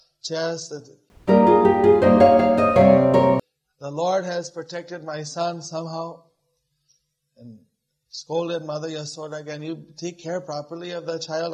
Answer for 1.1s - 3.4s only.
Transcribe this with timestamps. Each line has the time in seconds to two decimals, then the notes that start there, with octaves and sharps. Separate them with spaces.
1.27 G3 A#3 D#4 G4 A#4
1.47 F4 G#4
1.65 G4
1.84 F4 G#4
2.02 G3 A#3 D#4 C5 D#5
2.20 C#5 F5
2.39 C#5 F5
2.57 C5 D#5
2.76 C3 G3 C4 C#5 F5
3.14 A#4 C#5